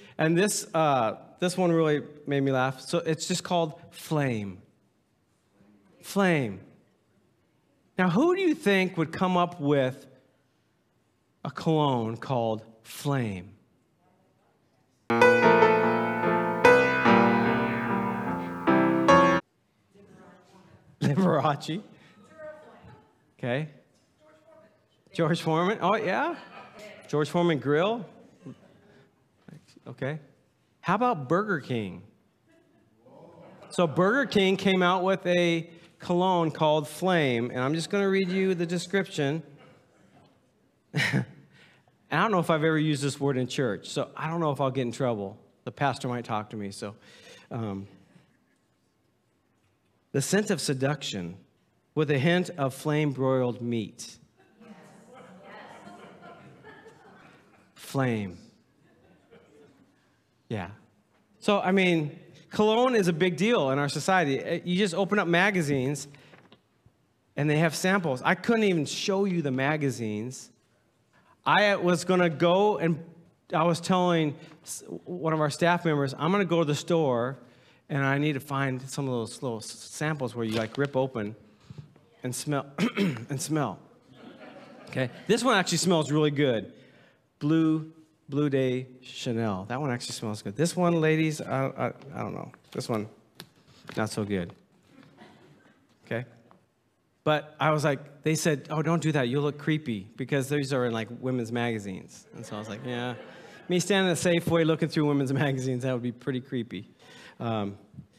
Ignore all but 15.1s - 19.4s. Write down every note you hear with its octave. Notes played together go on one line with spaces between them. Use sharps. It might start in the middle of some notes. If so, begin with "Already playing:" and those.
Already playing: A#2
B4
F3 A3 A#4
A4
A#2
F3 A3
C2 B4
A#2 G3
C2
A#2 G3
F2
C3 E3 G3
F2 C#5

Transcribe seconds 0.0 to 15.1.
and this, uh, this one really made me laugh. So it's just called Flame. Flame. Now, who do you think would come up with a cologne called Flame?